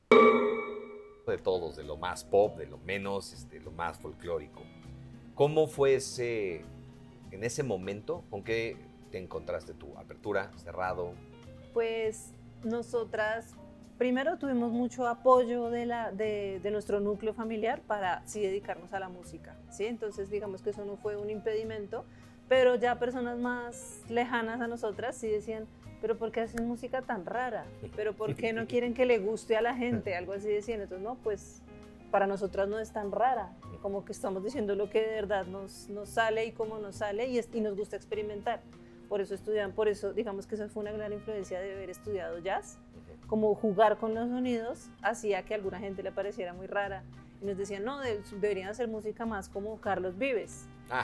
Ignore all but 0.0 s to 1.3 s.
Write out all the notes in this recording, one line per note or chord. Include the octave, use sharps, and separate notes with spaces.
G#4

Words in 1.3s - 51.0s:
De todos, de lo más pop, de lo menos, este, lo más folclórico. ¿Cómo fue ese, en ese momento, con qué te encontraste tu apertura, cerrado? Pues nosotras primero tuvimos mucho apoyo de, la, de, de, nuestro núcleo familiar para sí dedicarnos a la música, ¿sí? Entonces digamos que eso no fue un impedimento, pero ya personas más lejanas a nosotras sí decían, pero ¿por qué hacen música tan rara? ¿Pero por qué no quieren que le guste a la gente? Algo así decían. Entonces, no, pues para nosotras no es tan rara, como que estamos diciendo lo que de verdad nos, nos sale y cómo nos sale y, y nos gusta experimentar. por eso estudian, por eso digamos que esa fue una gran influencia de haber estudiado jazz, como jugar con los sonidos hacía que a alguna gente le pareciera muy rara y nos decían, no, deberían hacer música más como Carlos Vives, ah.